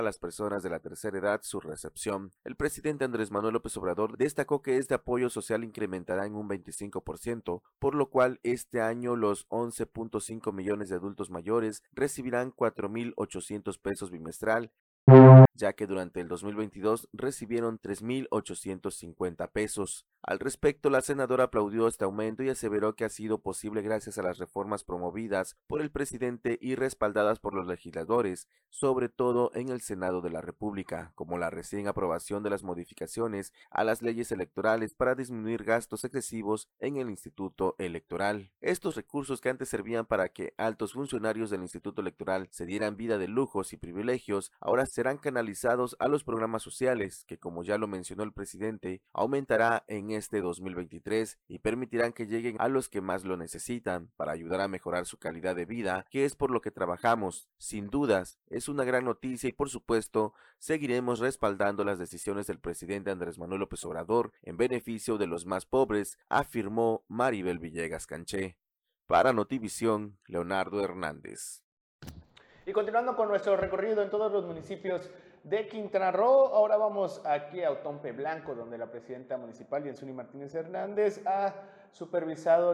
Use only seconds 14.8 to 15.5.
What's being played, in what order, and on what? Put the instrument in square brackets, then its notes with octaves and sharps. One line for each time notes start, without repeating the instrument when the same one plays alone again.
[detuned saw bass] C3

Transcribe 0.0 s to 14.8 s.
a las personas de la tercera su recepción. El presidente Andrés Manuel López Obrador destacó que este apoyo social incrementará en un 25%, por lo cual este año los 11.5 millones de adultos mayores recibirán 4.800 pesos bimestral,